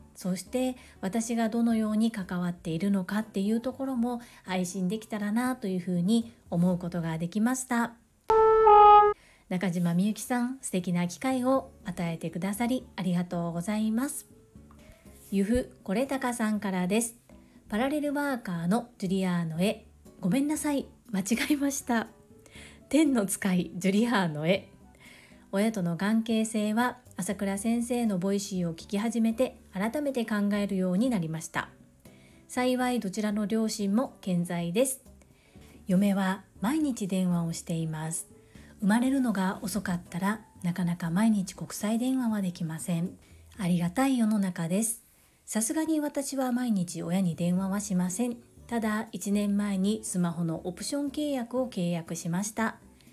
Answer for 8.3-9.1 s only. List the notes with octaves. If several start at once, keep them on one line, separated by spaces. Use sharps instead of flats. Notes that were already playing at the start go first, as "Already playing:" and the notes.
Already playing: A4
G#4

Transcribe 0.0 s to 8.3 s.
そして私がどのように関わっているのかっていうところも配信できたらなというふうに思うことができました。